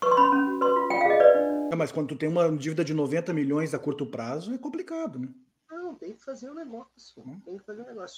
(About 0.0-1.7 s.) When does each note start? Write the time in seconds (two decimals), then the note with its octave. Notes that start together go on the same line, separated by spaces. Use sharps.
0.02 B4 C#6
0.11 C6
0.17 C#4 B5
0.32 C#4
0.47 F#4
0.61 B4 C6
0.76 F4
0.90 F4 G5
1.01 F5
1.06 G#4 D#5
1.20 B4 D5
1.35 D4
1.50 D4